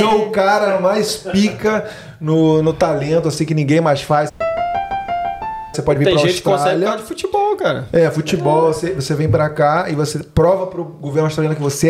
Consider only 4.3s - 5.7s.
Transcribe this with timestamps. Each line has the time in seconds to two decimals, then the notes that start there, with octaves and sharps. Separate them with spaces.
4.40 E5
4.57 F5
4.75 G5
4.91 G5
5.08 F5
5.25 G5
5.42 A5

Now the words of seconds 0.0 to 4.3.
Você é o cara mais pica no, no talento, assim, que ninguém mais faz.